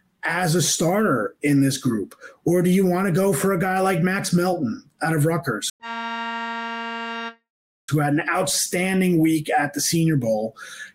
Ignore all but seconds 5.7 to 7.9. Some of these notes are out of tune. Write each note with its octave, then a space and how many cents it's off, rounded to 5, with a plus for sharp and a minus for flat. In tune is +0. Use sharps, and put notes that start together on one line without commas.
A#3 -25 A#5 +0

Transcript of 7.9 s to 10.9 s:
who had an outstanding week at the Senior Bowl?